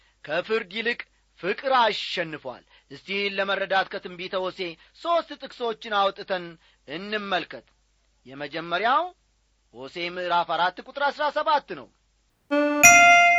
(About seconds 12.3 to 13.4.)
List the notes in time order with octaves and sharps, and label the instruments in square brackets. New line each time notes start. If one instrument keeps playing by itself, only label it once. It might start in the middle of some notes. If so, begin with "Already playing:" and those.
[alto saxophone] D4
[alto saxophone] F5 [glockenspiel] C7 D#7